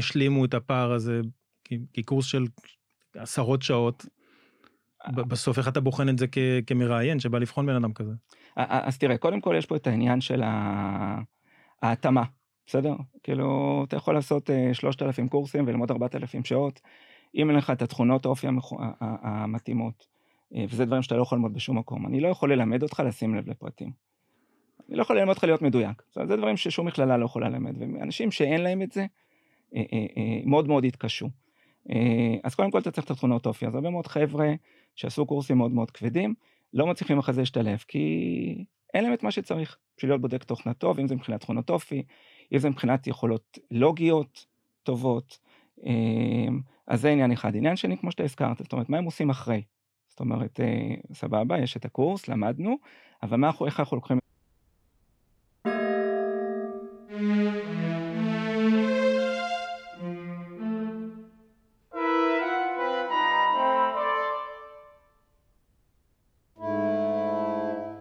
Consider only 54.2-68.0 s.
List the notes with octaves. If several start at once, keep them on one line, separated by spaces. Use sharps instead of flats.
A3 A#3 G4 D#5 D#6 G#6
G#3
E3
A3
C5
F5
F3
A3
E4 A#4 B4 E5
F4 F#5
C4 B4
G3 D#4 A#5 B5
A3 C4
A4 D5 C6
G#2 A3 E4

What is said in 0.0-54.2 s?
השלימו את הפער הזה, כי, כי קורס של עשרות שעות, בסוף איך אתה בוחן את זה כ, כמראיין שבא לבחון בן אדם כזה? אז תראה, קודם כל יש פה את העניין של ההתאמה, בסדר? כאילו, אתה יכול לעשות 3,000 אה, קורסים וללמוד 4,000 שעות. אם אין לך את התכונות האופי המתאימות, אה, וזה דברים שאתה לא יכול ללמוד בשום מקום, אני לא יכול ללמד אותך לשים לב לפרטים. אני לא יכול ללמד אותך להיות מדויק, זה דברים ששום מכללה לא יכולה ללמד, ואנשים שאין להם את זה, מאוד מאוד התקשו. אז קודם כל אתה צריך את התכונות אופי, אז הרבה מאוד חבר'ה שעשו קורסים מאוד מאוד כבדים, לא מצליחים אחרי זה להשתלב, כי אין להם את מה שצריך בשביל להיות בודק תוכנה טוב, אם זה מבחינת תכונות אופי, אם זה מבחינת יכולות לוגיות טובות, אז זה עניין אחד. עניין שני, כמו שאתה הזכרת, זאת אומרת, מה הם עושים אחרי? זאת אומרת, סבבה, יש את הקורס, למדנו, אבל מה, איך אנחנו לוקחים